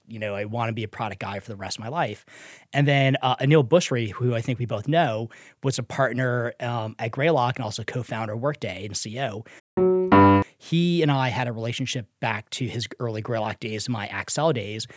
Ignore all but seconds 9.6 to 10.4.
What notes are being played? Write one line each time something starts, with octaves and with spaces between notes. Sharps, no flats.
F#3
G2